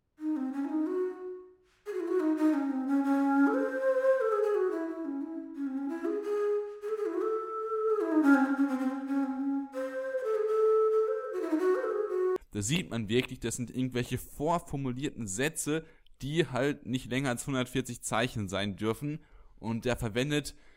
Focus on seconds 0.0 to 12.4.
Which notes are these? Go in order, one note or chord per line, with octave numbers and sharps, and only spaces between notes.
D#4
C4
C#4
E4
D#4
F#4
G#4
F#4
E4
F#4
D#4
D#4
C#4
C4
C#4
C#4
A4
C5
A4
G#4
G#4
F#4
E4
E4
C#4
E4
C#4
C4
C#4
E4
G#4
G#4
G#4
A4
G#4
E4
F#4
A4
G#4
E4
D#4
C#4
C4
C#4
C#4
C4
C4
C#4
C#4
C4
C#4
C5
C5
A4
G#4
A4
A4
C5
A4
F#4
E4
D#4
F#4
C5
A4
G#4
F#4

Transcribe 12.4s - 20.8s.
da sieht man wirklich, das sind irgendwelche vorformulierten Sätze, die halt nicht länger als 140 Zeichen sein dürfen. Und der verwendet